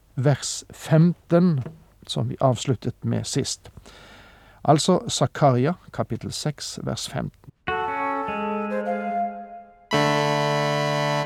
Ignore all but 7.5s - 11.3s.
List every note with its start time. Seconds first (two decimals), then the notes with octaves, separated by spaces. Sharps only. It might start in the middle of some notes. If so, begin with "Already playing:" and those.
7.68 F#4 A4
7.88 C#4
8.28 G#3
8.70 C5
8.86 F5
9.91 D3 A3 B5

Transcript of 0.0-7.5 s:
vers 15, som vi avsluttet med sist. Altså Zakaria kapittel 6 vers 15.